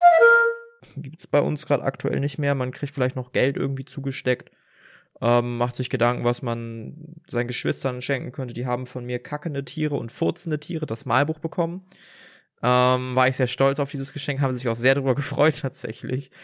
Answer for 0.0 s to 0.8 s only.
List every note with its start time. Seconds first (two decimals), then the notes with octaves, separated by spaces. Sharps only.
0.02 F5
0.11 E5
0.20 A#4